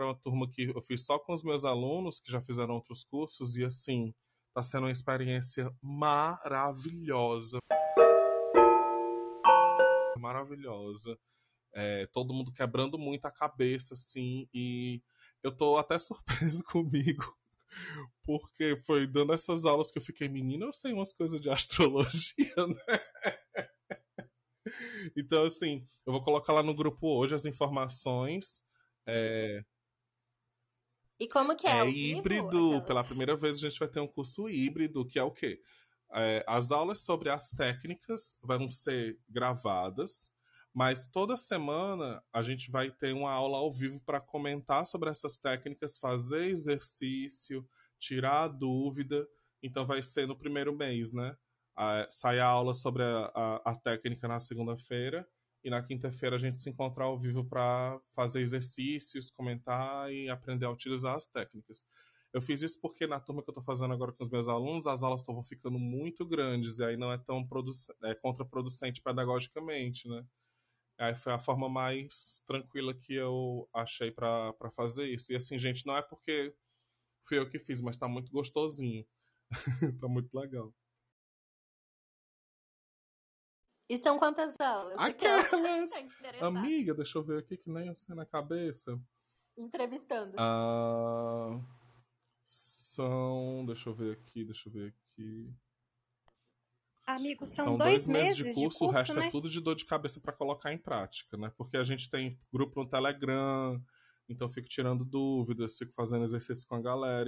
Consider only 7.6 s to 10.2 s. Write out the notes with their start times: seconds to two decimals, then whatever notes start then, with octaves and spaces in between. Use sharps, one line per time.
7.71 D#5 G5
7.97 G4 A#4 D#5 E5
8.54 F4 F#4 A#4 D5 A5
9.44 C5 A5 A#5 C#6
9.79 C5